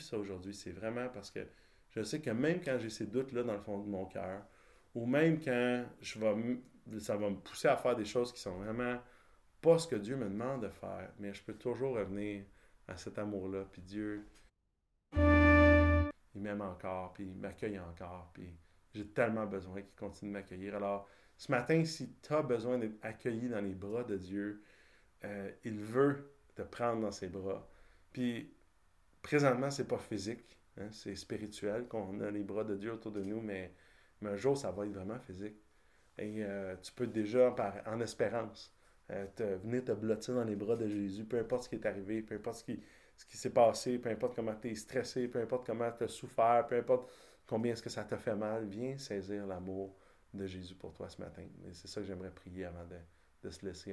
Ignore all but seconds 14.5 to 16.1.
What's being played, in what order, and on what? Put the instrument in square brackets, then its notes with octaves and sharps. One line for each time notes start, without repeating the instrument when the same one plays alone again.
[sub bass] E2 [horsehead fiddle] D4 D5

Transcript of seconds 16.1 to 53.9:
il m'aime encore, puis il m'accueille encore, puis j'ai tellement besoin qu'il continue de m'accueillir. Alors, ce matin, si tu as besoin d'être accueilli dans les bras de Dieu, euh, il veut te prendre dans ses bras. Puis, présentement, c'est pas physique, hein, c'est spirituel qu'on a les bras de Dieu autour de nous, mais, mais un jour, ça va être vraiment physique. Et euh, tu peux déjà, en espérance, te, venir te blottir dans les bras de Jésus, peu importe ce qui est arrivé, peu importe ce qui, ce qui s'est passé, peu importe comment tu es stressé, peu importe comment tu as souffert, peu importe combien est-ce que ça t'a fait mal, viens saisir l'amour de Jésus pour toi ce matin. Et c'est ça que j'aimerais prier avant de, de, se laisser.